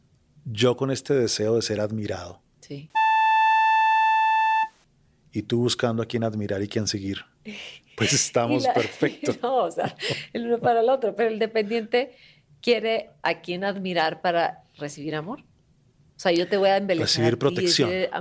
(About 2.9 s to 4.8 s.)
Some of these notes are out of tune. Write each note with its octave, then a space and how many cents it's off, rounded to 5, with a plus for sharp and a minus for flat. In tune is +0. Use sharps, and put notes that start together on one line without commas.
A5 +5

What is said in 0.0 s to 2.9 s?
yo con este deseo de ser admirado